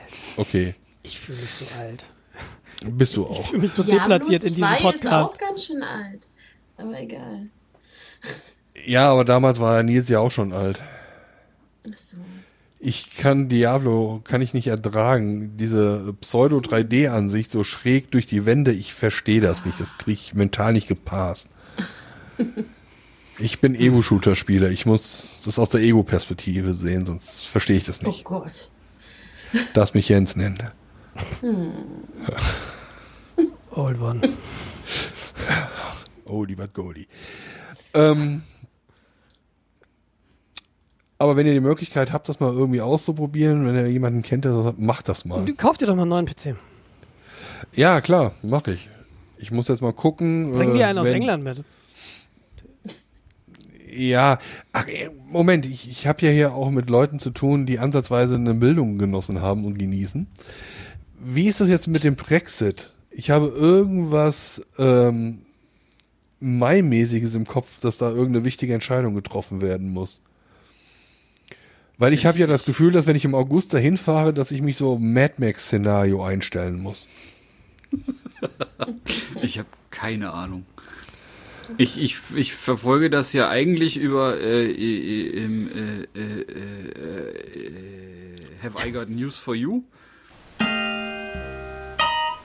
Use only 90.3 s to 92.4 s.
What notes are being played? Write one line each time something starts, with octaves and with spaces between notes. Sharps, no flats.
A3 G4 D#5 F5
C2
D#5 A#5 B5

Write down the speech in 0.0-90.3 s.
okay. Ich fühle mich so alt. Bist du Ich auch. fühle mich so Diablo deplatziert in 2 diesem ist Podcast. auch ganz schön alt. Aber egal. Ja, aber damals war Nils ja auch schon alt. Ach so. Ich kann Diablo, kann ich nicht ertragen. Diese Pseudo-3D-Ansicht so schräg durch die Wände, ich verstehe das nicht. Das kriege ich mental nicht gepasst. Ich bin Ego-Shooter-Spieler. Ich muss das aus der Ego-Perspektive sehen, sonst verstehe ich das Oh nicht. Gott. Darf mich Jens nennen. Old One. Oh, lieber Goldie. Ähm, aber wenn ihr die Möglichkeit habt, das mal irgendwie auszuprobieren, wenn ihr jemanden kennt, macht das mal. Du kauf dir doch mal einen neuen PC. Ja, klar, mache ich. Ich muss jetzt mal gucken. Bring äh, dir einen aus wenn- England mit. Ja, ach, äh, Moment, ich, ich habe ja hier auch mit Leuten zu tun, die ansatzweise eine Bildung genossen haben und genießen. Wie ist das jetzt mit dem Brexit? Ich habe irgendwas ähm, Mai-mäßiges im Kopf, dass da irgendeine wichtige Entscheidung getroffen werden muss. Weil ich habe ja das Gefühl, dass wenn ich im August dahin fahre, dass ich mich so Mad Max-Szenario einstellen muss. Ich habe keine Ahnung. Ich, ich, ich verfolge das ja eigentlich über äh, äh, im, äh, äh, äh, äh, Have I Got News for You?